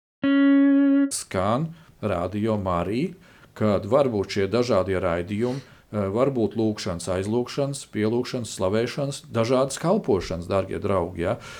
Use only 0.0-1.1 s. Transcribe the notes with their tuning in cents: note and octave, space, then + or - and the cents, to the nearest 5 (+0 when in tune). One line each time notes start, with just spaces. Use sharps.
C#4 +5